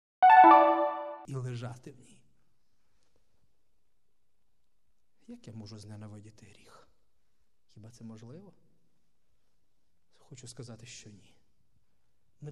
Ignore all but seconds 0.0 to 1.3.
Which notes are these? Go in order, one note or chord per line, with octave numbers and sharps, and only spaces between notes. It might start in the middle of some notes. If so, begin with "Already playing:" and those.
F#5
A5
F#5
E4
D5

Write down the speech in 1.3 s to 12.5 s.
і лежати в ній. Як я можу зненавидіти гріх? Хіба це можливо? Хочу сказати, що ні. Ми